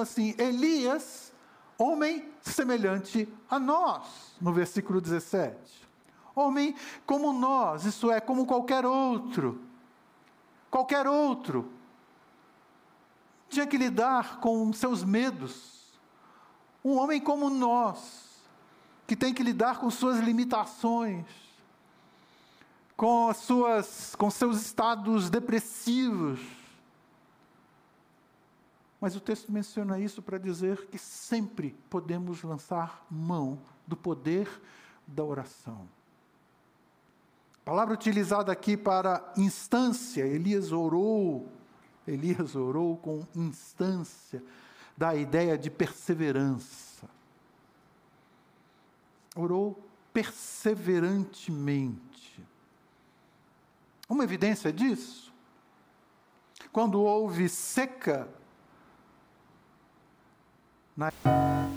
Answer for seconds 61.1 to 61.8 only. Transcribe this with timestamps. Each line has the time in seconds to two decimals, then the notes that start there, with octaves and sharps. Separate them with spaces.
61.25 F#1 D#5 F#5